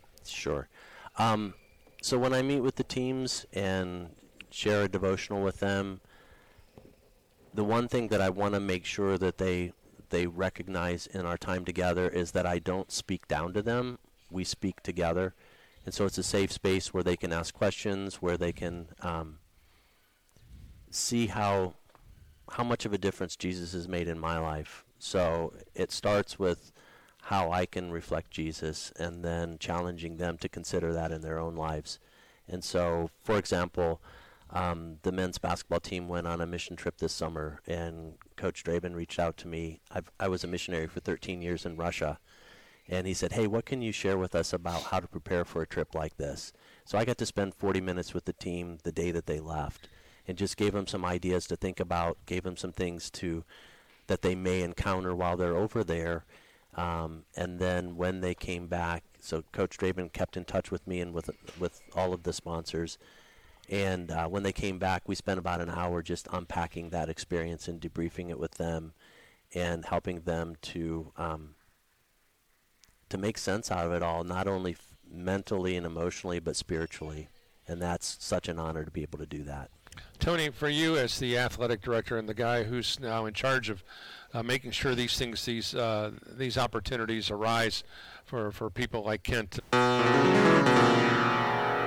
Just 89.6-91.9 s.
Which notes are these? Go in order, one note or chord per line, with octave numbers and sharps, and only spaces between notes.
B2
A#2
B2
C#3
F#3
G#3
E3
C#3
B2
A#2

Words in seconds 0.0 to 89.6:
Sure. Um, so when I meet with the teams and share a devotional with them, the one thing that I want to make sure that they they recognize in our time together is that I don't speak down to them. We speak together, and so it's a safe space where they can ask questions, where they can um, see how how much of a difference Jesus has made in my life. So it starts with how I can reflect Jesus and then challenging them to consider that in their own lives. And so, for example, um, the men's basketball team went on a mission trip this summer, and Coach Draben reached out to me. I've, I was a missionary for 13 years in Russia, and he said, Hey, what can you share with us about how to prepare for a trip like this? So I got to spend 40 minutes with the team the day that they left and just gave them some ideas to think about, gave them some things to that they may encounter while they're over there um, and then when they came back, so Coach Draven kept in touch with me and with with all of the sponsors. And uh, when they came back, we spent about an hour just unpacking that experience and debriefing it with them, and helping them to um, to make sense out of it all, not only f- mentally and emotionally, but spiritually. And that's such an honor to be able to do that. Tony, for you as the athletic director and the guy who's now in charge of making sure these things, these uh, these opportunities arise for, for people like Kent.